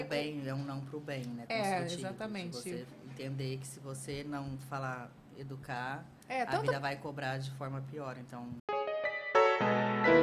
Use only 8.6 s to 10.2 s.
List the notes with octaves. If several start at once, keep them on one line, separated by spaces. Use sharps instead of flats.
G#4 C#5
D#5
D5 B6
F#4 A4 C#5 A#5 E6
B2 G#3 A4 D#5 A5
D#2 E4 A#4 B4 B6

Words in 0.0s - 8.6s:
bem, é um não pro bem, né? É, exatamente. Você entender que se você não falar educar, É, a tanto- vida vai cobrar de forma pior. Então,